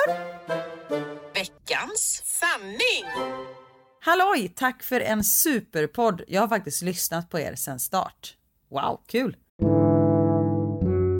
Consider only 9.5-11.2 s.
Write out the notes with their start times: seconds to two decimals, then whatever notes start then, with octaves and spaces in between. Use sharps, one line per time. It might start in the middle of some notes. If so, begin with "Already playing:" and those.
9.62 G#2 D3 E3
10.81 F#2 F#3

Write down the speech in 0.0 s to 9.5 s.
Veckans sanning! Halloj! Tack för en superpodd. Jag har faktiskt lyssnat på er sedan start. Wow, kul!